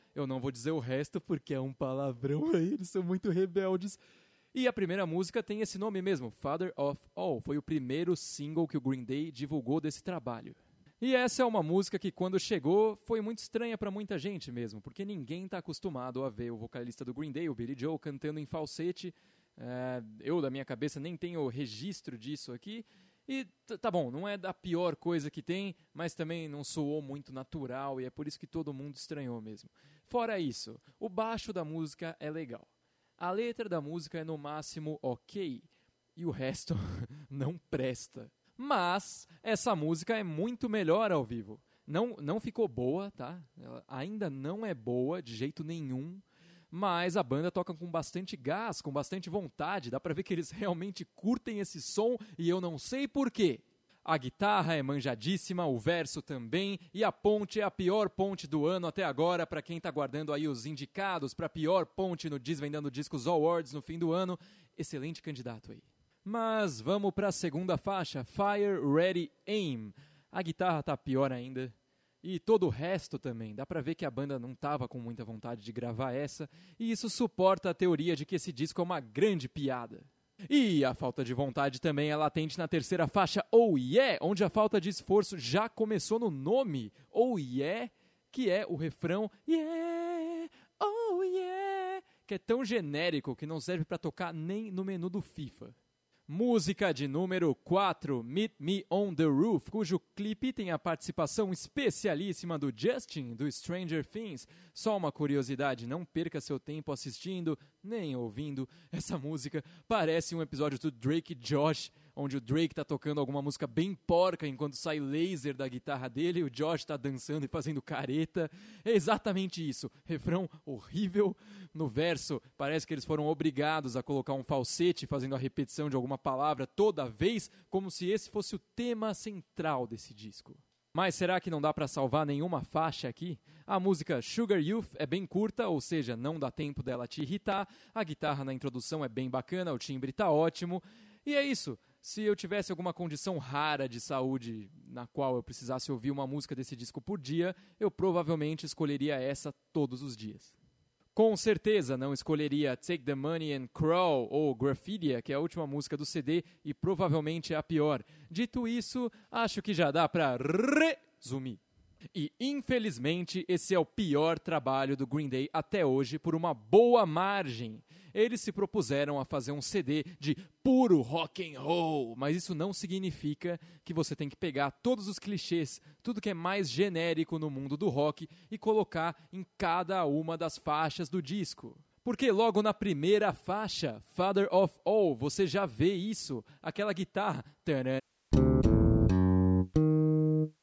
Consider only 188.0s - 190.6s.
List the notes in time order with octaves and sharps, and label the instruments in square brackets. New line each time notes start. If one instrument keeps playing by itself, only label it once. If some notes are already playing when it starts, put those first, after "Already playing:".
[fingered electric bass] D2 C3
D#1 A#1 E2 A2
F#2
D#3